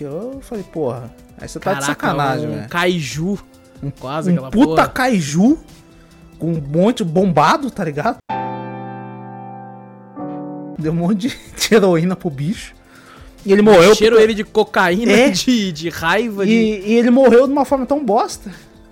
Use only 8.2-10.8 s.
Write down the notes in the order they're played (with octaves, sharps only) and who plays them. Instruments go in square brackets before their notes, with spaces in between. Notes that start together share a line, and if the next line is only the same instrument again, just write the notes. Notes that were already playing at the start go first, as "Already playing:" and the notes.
[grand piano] B2 G3 C4 E4 G5 A5
D3 F#3 B3 D4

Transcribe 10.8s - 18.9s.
Deu um monte de, de heroína pro bicho. E ele morreu. Cheiro porque- ele de cocaína, É. de, de raiva, de. e, e ele morreu de uma forma tão bosta.